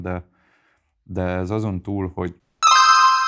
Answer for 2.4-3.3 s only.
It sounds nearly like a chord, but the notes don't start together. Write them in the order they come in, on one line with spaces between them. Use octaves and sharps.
E6 D#6 C6 G6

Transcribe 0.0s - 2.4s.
de, de ez azon túl, hogy,